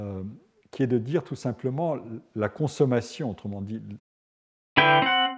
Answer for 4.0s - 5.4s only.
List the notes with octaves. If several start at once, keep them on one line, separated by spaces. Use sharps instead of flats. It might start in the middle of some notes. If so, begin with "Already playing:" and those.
D3 E4 B4 G5
C4 F#5